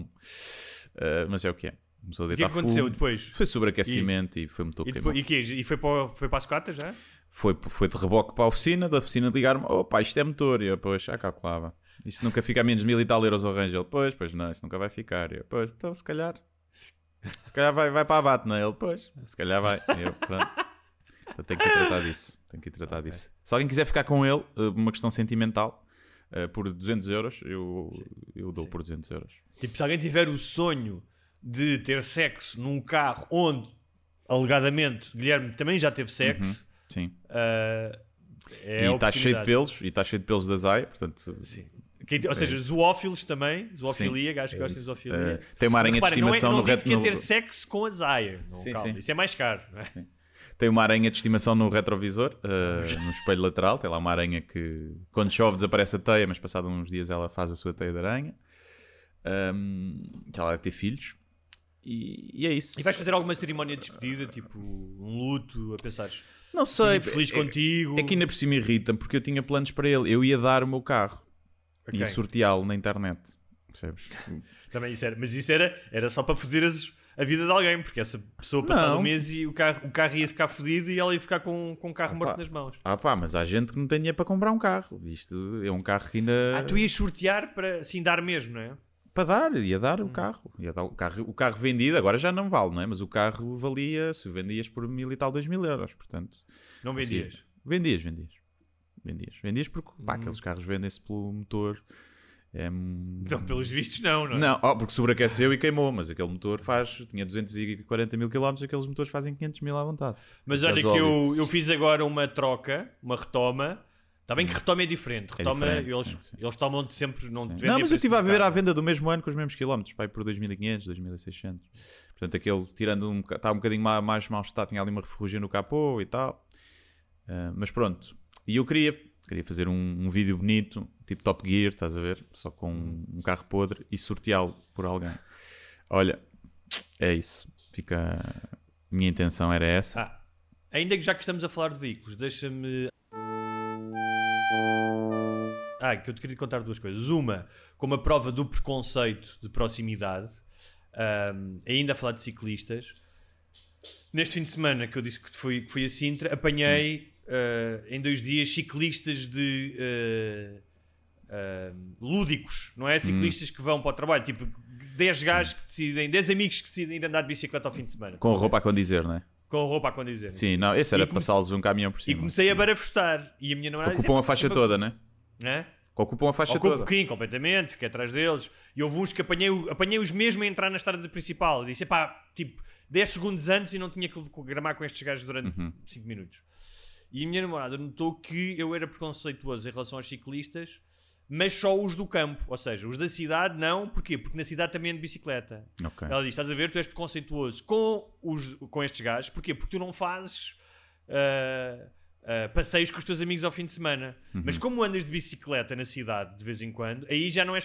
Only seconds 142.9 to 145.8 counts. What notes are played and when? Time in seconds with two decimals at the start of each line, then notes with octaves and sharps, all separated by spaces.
143.14 A2 A4
143.95 G5
144.51 A2
145.11 D5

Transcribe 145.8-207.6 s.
Ah, que eu te queria contar duas coisas. Uma, como a prova do preconceito de proximidade, ahm, ainda a falar de ciclistas. Neste fim de semana que eu disse que fui, que fui a Sintra, apanhei ah, em dois dias ciclistas de. ah, ah, lúdicos, não é? Ciclistas que vão para o trabalho, tipo 10 gajos que decidem, 10 amigos que decidem ir andar de bicicleta ao fim de semana, Com roupa a condizer, não é? com roupa a condizer. Sim, não, esse era E passá-los um caminhão por E cima. comecei a barafustar. E a minha namorada Ocupam a faixa toda, né? Hã? Ocupam a faixa Ocupo toda. pouquinho, completamente, fiquei atrás deles. E houve uns que apanhei, apanhei os mesmo a entrar na estrada principal. E disse, pá, tipo, 10 segundos antes e não tinha que gramar com estes gajos durante Uhum. 5 minutos. E a minha namorada notou que eu era preconceituoso em relação aos ciclistas, mas só os do campo. Ou seja, os da cidade não. Porquê? Porque na cidade também é de bicicleta. Ok. Ela diz, estás a ver, tu és preconceituoso com, os, com estes gajos. Porquê? Porque tu não fazes... ah, ah, passeios com os teus amigos ao fim de semana. Uhum. Mas como andas de bicicleta na cidade de vez em quando, aí já não és